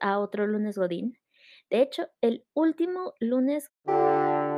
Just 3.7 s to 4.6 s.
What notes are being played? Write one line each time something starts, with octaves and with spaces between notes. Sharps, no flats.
D3 F4 G4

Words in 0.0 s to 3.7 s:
a otro lunes Godín. De hecho, el último lunes